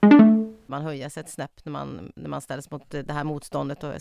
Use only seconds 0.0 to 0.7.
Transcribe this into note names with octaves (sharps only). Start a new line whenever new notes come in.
G#3
D4
A3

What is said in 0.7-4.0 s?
man höja sig ett snäpp när man, när man ställs mot det här motståndet och